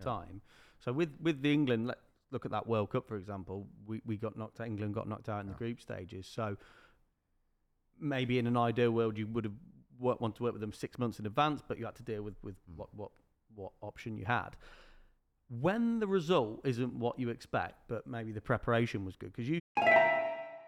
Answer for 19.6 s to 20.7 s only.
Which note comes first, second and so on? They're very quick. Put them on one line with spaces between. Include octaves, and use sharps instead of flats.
G#5 F5 E5 G5 A#5